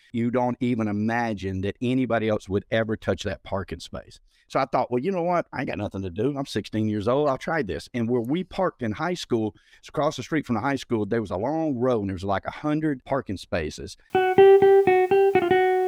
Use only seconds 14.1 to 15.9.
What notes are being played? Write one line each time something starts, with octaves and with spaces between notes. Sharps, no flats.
F#4
G4
G4
F#4
G4
F#4
F4
F#4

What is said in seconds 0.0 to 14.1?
You don't even imagine that anybody else would ever touch that parking space. So I thought, well, you know what? I ain't got nothing to do. I'm 16 years old. I'll try this. And where we parked in high school, it's across the street from the high school, there was a long row and there was like a hundred parking spaces.